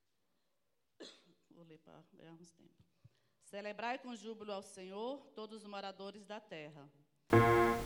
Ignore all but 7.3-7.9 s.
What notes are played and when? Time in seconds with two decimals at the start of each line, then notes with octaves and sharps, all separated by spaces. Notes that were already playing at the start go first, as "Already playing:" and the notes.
7.33 A#2